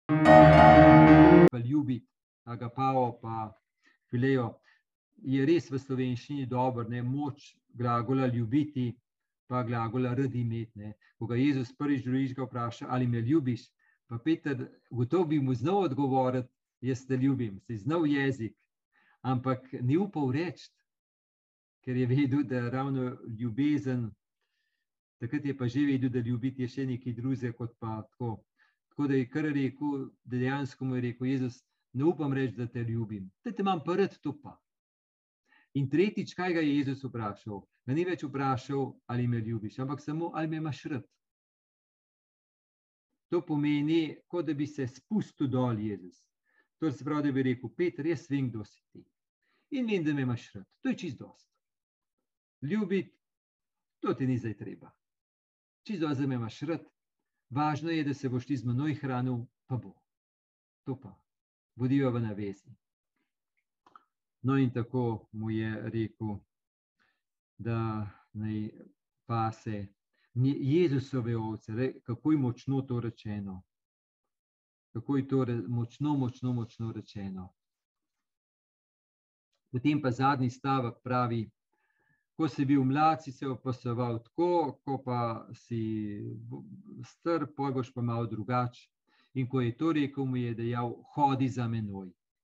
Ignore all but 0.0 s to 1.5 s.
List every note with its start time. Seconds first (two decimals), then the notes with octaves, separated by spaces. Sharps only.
0.09 D#3
0.25 D#2 D#5 F#5
0.41 D#3
0.53 F5
0.57 D#2 D#5 F#5
0.75 D#3
0.90 D#2
1.07 D#3
1.24 F3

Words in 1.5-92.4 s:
pa ljubiti, agapao, pa filejo, je res v slovenščini dobro, ne moč glagola ljubiti, pa glagola radi imeti. Ko ga Jezus prvič drugič ga vpraša, ali me ljubiš, pa Peter, gotovo bi mu znal odgovoriti, jaz te ljubim, si znal jezik, ampak ni upal reči, ker je vedel, da ravno ljubezen takrat je pa že vedel, da ljubiti je še nekaj drugega kot pa tako. Tako da je kar rekel, da dejansko mu je rekel: Jezus, ne upam reči, da te ljubim, da te imam prd tu pa. In tretjič, kaj ga je Jezus vprašal? Ga ni več vprašal, ali me ljubiš, ampak samo ali me imaš rad. To pomeni, kot da bi se spustil dol Jezus. To se pravi, da bi rekel: Peter, jaz vem, kdo si ti. In vem, da me imaš rad. To je čist dost. Ljubiti, to ti ni zdaj treba čisto za me imaš rad, važno je, da se boš ti z menoj hranil, pa bo. To pa, bodijo v navezi. No, in tako mu je rekel, da naj pase Jezusove ovce, kako je močno to rečeno. Kako je to močno, močno, močno rečeno. Potem pa zadnji stavek pravi, ko si bil mlad, si se opasoval tako, ko pa si star, poj boš pa malo drugače. In ko je to rekel, mu je dejal, hodi za menoj.